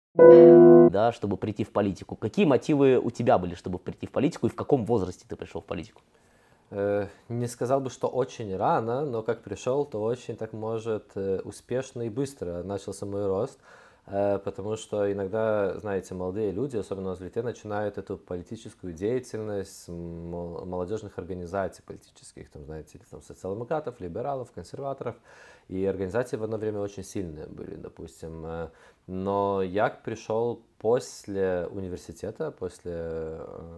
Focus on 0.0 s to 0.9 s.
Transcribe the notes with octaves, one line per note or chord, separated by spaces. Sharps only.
E3 B3 F4 B4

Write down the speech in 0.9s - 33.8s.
да, чтобы прийти в политику. Какие мотивы у тебя были, чтобы прийти в политику, и в каком возрасте ты пришел в политику? Э, не сказал бы, что очень рано, но как пришел, то очень так может э, успешно и быстро начался мой рост. Э, потому что иногда, знаете, молодые люди, особенно в Литве, начинают эту политическую деятельность молодежных организаций политических, там, знаете, там, социал-демократов, либералов, консерваторов. И организации в одно время очень сильные были, допустим. Но я пришел после университета, после,